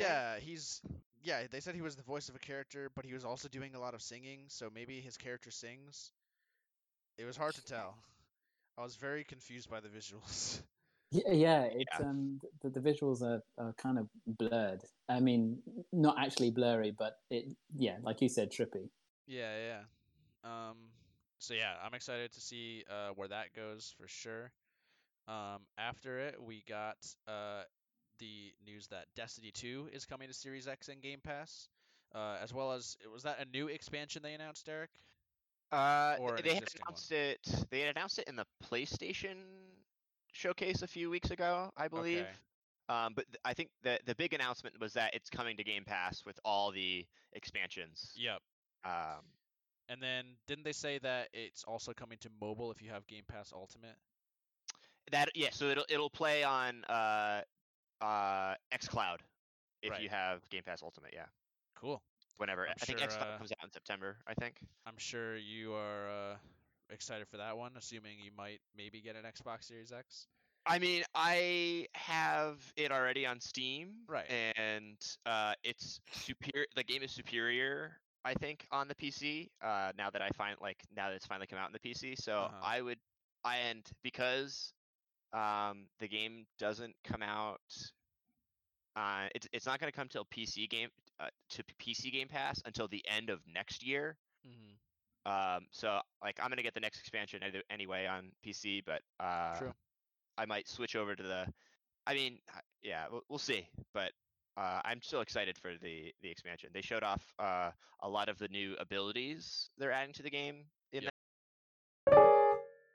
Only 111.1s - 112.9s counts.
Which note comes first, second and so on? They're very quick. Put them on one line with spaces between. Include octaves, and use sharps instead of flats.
C#5 D5 G#4 A#4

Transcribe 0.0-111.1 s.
Yeah, he's yeah. They said he was the voice of a character, but he was also doing a lot of singing. So maybe his character sings. It was hard to tell. I was very confused by the visuals. Yeah, yeah. It's Yeah. um the, the visuals are, are kind of blurred. I mean, not actually blurry, but it yeah, like you said, trippy. yeah, yeah. Um. So yeah, I'm excited to see uh where that goes for sure. Um. After it, we got uh the news that Destiny 2 is coming to Series X and Game Pass. Uh, as well as was that a new expansion they announced, Derek? Uh, Or they had existing one? announced it. They had announced it in the PlayStation showcase a few weeks ago, I believe. Okay. Um, but th- I think the the big announcement was that it's coming to Game Pass with all the expansions. Yep. Um, And then didn't they say that it's also coming to mobile if you have Game Pass Ultimate? that yeah, so it'll it'll play on uh uh XCloud if Right. you have Game Pass Ultimate. Yeah, Cool. whenever I'm I think sure, XCloud uh, comes out in September. I think. I'm sure you are uh, excited for that one, assuming you might maybe get an Xbox Series X. I mean, I have it already on Steam, Right. And uh, it's superior. The game is superior, I think, on the PC. Uh, now that I find like now that it's finally come out on the PC, so Uh-huh. I would, I and because um, the game doesn't come out. Uh, it's it's not going to come till PC game uh, to PC Game Pass until the end of next year. Mm-hmm. Um, so like I'm gonna get the next expansion anyway on PC, but uh, True. I might switch over to the. I mean, yeah, we'll, we'll see, but uh, I'm still excited for the the expansion. They showed off uh, a lot of the new abilities they're adding to the game in Yeah.